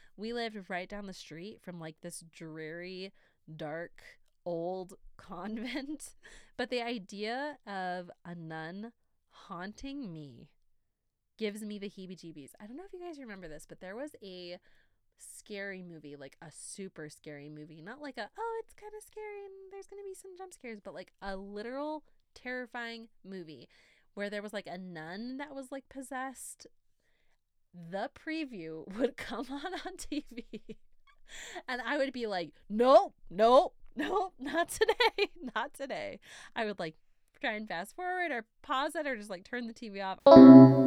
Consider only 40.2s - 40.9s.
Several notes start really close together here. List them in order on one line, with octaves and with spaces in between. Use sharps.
C#4 E4 C3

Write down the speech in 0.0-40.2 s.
we lived right down the street from like this dreary, dark, old convent. But the idea of a nun haunting me gives me the heebie jeebies. I don't know if you guys remember this, but there was a scary movie, like a super scary movie. Not like a, oh, it's kind of scary and there's going to be some jump scares, but like a literal terrifying movie where there was like a nun that was like possessed, the preview would come on on TV. and I would be like, nope, nope, nope, not today, not today. I would like try and fast forward or pause it or just like turn the TV off.